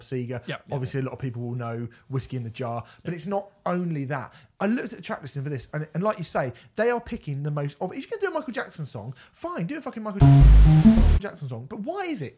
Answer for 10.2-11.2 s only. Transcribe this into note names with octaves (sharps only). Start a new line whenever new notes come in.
C#3
G#1
D#3
A3
D1